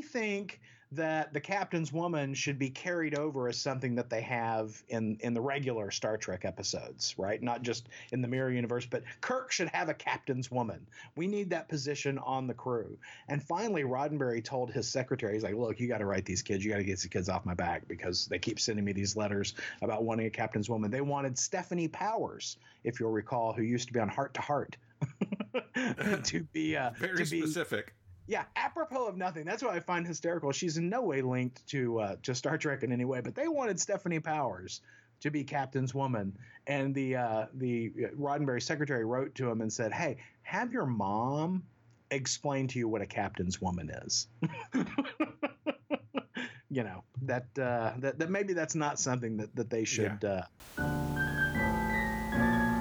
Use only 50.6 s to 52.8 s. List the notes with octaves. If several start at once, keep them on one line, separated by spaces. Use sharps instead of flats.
E1 D#2 D3 F3 F#6
G6
G#6
G6
A1 A2 F3 B6
B6
A#6
B1 A#2 F3 G#6
A6
G#6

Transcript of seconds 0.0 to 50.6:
think that the captain's woman should be carried over as something that they have in in the regular Star Trek episodes, right? Not just in the mirror universe, but Kirk should have a captain's woman. We need that position on the crew. And finally, Roddenberry told his secretary, he's like, "Look, you got to write these kids. You got to get these kids off my back because they keep sending me these letters about wanting a captain's woman. They wanted Stefanie Powers, if you'll recall, who used to be on Hart to Hart." to be uh, Very to be specific. yeah, apropos of nothing. That's what I find hysterical. She's in no way linked to uh, to Star Trek in any way, but they wanted Stefanie Powers to be Captain's woman, and the uh, the Roddenberry secretary wrote to him and said, "Hey, have your mom explain to you what a captain's woman is." you know that uh, that that maybe that's not something that that they should uh,